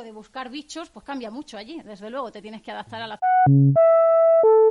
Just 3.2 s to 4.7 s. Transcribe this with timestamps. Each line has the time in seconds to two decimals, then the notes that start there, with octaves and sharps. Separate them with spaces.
3.22 F#5
3.46 C#3
3.76 E5
4.43 A4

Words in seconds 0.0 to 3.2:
de buscar bichos, pues cambia mucho allí, desde luego, te tienes que adaptar a las